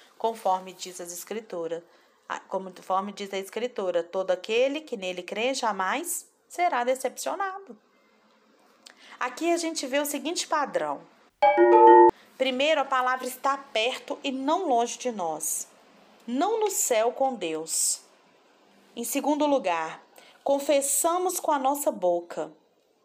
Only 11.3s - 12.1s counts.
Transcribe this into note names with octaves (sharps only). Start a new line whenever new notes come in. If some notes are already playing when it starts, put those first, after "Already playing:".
D5 G#5
F4
A#4 A5
F4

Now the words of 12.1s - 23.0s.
Primeiro, a palavra está perto e não longe de nós, não no céu com Deus. Em segundo lugar, confessamos com a nossa boca.